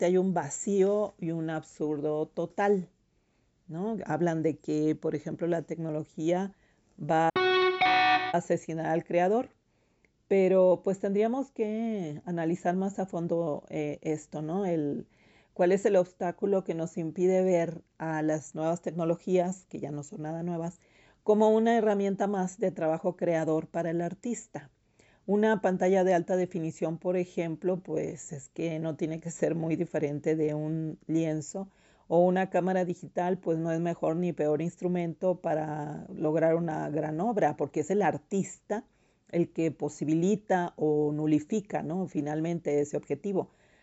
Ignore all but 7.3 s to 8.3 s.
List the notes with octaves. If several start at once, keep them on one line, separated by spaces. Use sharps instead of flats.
F#4
D#4 F#5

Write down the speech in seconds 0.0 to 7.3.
hay un vacío y un absurdo total. ¿no? Hablan de que, por ejemplo, la tecnología va